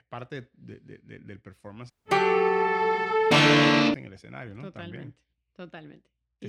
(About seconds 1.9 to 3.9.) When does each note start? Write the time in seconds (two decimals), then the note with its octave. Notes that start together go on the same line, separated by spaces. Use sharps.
2.11 F#3 G4 A4
3.31 D3 E3 A3 A#3 C#5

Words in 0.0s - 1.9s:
parte de, del performance